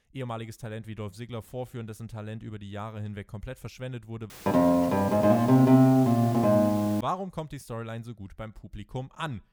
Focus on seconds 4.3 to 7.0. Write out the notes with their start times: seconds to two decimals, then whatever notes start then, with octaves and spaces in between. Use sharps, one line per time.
4.46 G2
4.54 F2
4.91 G2
5.11 G#2
5.23 G#2
5.30 A#2
5.48 C3
5.67 C3
6.06 A#2
6.35 A#2
6.43 G#2